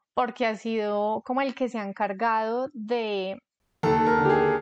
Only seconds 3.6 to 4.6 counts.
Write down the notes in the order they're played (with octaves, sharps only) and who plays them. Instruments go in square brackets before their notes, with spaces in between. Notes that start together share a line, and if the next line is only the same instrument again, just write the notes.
[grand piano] D#2 A4
A#4
D3
G4
G#4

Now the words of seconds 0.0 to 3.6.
porque ha sido como el que se ha encargado de